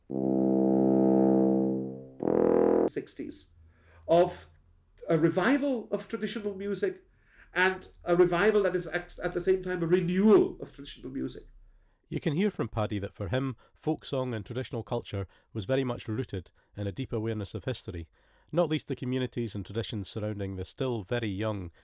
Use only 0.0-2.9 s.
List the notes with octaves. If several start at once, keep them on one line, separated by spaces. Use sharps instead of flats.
C2
E1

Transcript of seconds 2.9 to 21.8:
60s of a revival of traditional music and a revival that is at at the same time a renewal of traditional music. You can hear from Paddy that for him, folk song and traditional culture was very much rooted in a deep awareness of history, not least the communities and traditions surrounding the still very young,